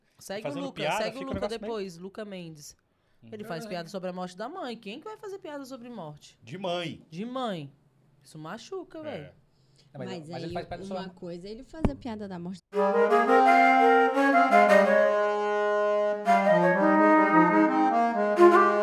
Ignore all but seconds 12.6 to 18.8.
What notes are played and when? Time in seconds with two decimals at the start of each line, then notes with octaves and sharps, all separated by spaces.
12.74 G3 G#4
12.91 G#3 A#4
13.09 A#3 G#4
13.26 C4 A#4
13.45 F5
13.80 A#4
14.14 C#4 C#5
14.32 C4 F5
14.50 G#3 F5
14.67 G3 D#5
14.85 G#3 C#5
16.26 G3 F5
16.44 D#5
16.50 F3
16.62 C#5
16.74 G3
16.79 D#4
16.97 G#3
17.14 G3
17.32 F3
17.50 G#3
17.67 C4
17.90 A#3
18.14 G#3
18.37 G#3 F4
18.50 F4
18.55 G4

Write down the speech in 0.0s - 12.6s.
Segue o Luca, piada, segue o um Luca negócio meio- depois, Luca Mendes. Ele faz É. piada sobre a morte da mãe. Quem que vai fazer piada sobre morte? De mãe. De mãe. Isso machuca, velho. É. Mas, mas, mas aí, ele faz piada uma coisa é ele fazer piada da morte